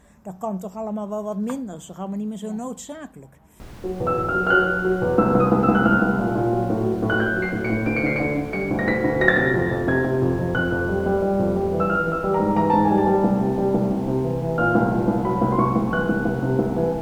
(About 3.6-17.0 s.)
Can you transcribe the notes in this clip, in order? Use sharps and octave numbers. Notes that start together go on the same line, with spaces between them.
F#3
E2
E6
E2
F6
F#3
F6
F#3 F#6
F#3
F#3
E2
C2 E6
C2
D#6
C2
E6
C2
F#6
C2 F6
C2
A#2
A#2
F#3
A2
F#3
A2
F#6
F#3 G6
F#3
C7
A2
C#7
A2
D2 D7
C#7
D3 C7
D3 C#7
D3
G3 C#7
D2
A#6
D2 B6
D2
F#3 A#6
A6
C3 A#6
F2
F2
C3 G#6
C3
F2
F2
F2 F#6
F2
G3
G3
G3
F2
G3
E3
E6
E3 F6
E3
E6
G3
A#5
G#2
E3 A#5
G#2 A5
G#5
G3
A5
G3
C2
C3
G3
C2
C3
C3
E3
E3
A#2 F6
C2
A#2
C2
F#3 B5
C2
C6
C2 C#6
C2
E3 F#6
C2
C2
C3
C2
E3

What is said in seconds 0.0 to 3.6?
dat kan toch allemaal wel wat minder. Dat is toch allemaal niet meer zo noodzakelijk.